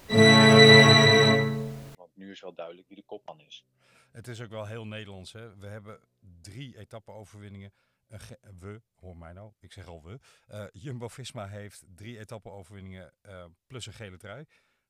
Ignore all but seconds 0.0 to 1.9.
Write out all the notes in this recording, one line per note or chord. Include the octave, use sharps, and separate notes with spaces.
A2 C#3 A3 B6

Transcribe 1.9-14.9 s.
Want nu is wel duidelijk wie de kopman is. Het is ook wel heel Nederlands. Hè? We hebben drie etappe-overwinningen. We, hoor mij nou, ik zeg al we. Uh, Jumbo-Visma heeft drie etappe-overwinningen plus een gele trui